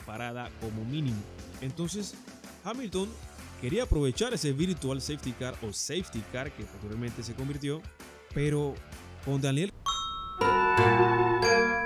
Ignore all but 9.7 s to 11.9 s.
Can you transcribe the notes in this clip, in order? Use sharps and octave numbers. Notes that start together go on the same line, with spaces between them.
C#6 E6
F#4 A#4 A5 B5
A#2
A#3 G#6 D7